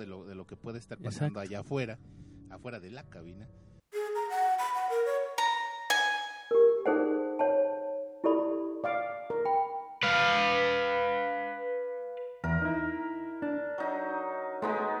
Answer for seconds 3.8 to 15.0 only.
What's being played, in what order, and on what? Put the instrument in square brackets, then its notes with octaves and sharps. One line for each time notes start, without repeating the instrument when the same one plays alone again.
[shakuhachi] G#4
A#5
F#5
B5
F#5
A#4
C#5
[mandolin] A#5
G#5
[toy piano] G4 A#4
D#4 G#4 A4 C5 D5 F#5
C#5 F#5 A5
E4 G4 A4 D5 B5
[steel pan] D5 F5 D6
A#4
[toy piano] G5 B5
[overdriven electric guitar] B4 F5
[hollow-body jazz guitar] E2 [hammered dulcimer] A#4
[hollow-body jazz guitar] D#4 E4
D4
[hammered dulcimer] F#3 D#4
[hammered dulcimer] G#3 B3 D#4 [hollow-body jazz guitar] A3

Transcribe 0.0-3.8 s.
De lo, de lo que puede estar pasando Exacto. allá afuera, afuera de la cabina.